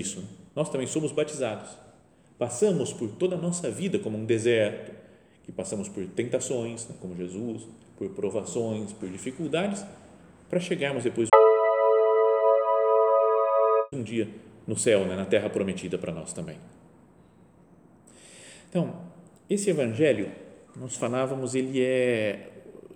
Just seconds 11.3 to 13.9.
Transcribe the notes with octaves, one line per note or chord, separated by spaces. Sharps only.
A4 C#5 E5 B5 D#6